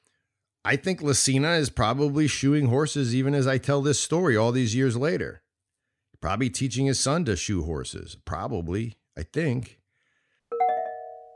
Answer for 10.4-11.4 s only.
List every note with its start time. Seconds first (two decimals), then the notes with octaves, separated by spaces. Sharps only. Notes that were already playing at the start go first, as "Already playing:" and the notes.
10.52 A#4
10.60 F#5
10.69 D#5
10.77 E5
10.85 D#5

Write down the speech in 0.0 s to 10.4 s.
I think Lacina is probably shoeing horses even as I tell this story all these years later. Probably teaching his son to shoe horses. Probably, I think.